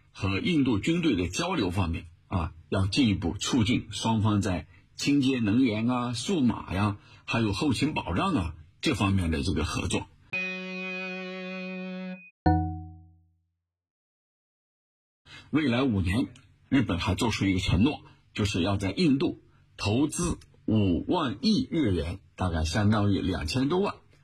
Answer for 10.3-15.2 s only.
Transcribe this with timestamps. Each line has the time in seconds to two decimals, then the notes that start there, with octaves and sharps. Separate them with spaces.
10.33 F#3 D#7
12.46 F2 E3 D#4 F#5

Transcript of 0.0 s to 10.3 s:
和印度军队的交流方面啊，要进一步促进双方在清洁能源啊、数码呀，还有后勤保障啊这方面的这个合作。